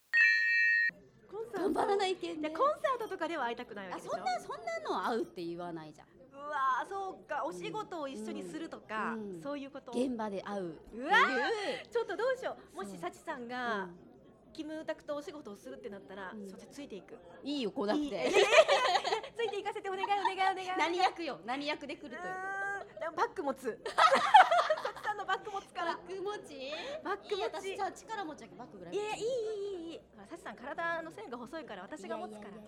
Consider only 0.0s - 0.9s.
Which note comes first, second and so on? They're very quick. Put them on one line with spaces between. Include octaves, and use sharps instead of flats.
A#6 E7 A6 D7